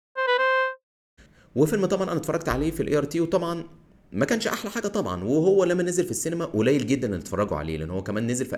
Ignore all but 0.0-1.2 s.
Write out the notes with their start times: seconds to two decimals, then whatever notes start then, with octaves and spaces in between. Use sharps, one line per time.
0.17 C5
0.28 B4
0.38 C5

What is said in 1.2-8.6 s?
وفيلم طبعا أنا اتفرجت عليه في ال ART وطبعا ما كانش أحلى حاجة طبعا. وهو لما نزل في السينما قليل جدا اللي اتفرجوا عليه لأن هو كمان نزل في